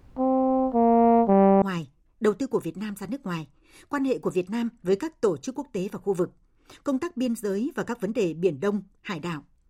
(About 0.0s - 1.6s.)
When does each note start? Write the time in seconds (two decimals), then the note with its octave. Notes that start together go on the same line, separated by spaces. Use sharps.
0.19 C4
0.74 A#3
1.28 G3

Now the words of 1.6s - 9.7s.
ngoài, đầu tư của Việt Nam ra nước ngoài, quan hệ của Việt Nam với các tổ chức quốc tế và khu vực, công tác biên giới và các vấn đề Biển Đông, hải đảo,